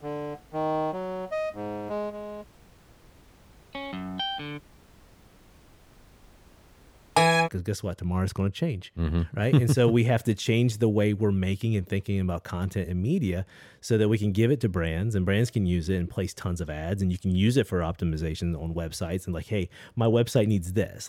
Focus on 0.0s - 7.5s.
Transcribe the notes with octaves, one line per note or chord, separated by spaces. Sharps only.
D3
D#3
F#3
D#5
G#2
G#3
G#3
C#4
F#2
G5
D3
E3 G#5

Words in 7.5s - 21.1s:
Because guess what, tomorrow's going to change, right? and so we have to change the way we're making and thinking about content and media so that we can give it to brands and brands can use it and place tons of ads and you can use it for optimization on websites and like hey my website needs this.